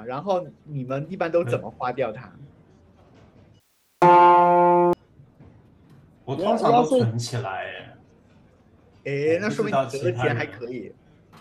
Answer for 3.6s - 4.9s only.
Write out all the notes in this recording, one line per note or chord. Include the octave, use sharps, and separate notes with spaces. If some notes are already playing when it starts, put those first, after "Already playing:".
F3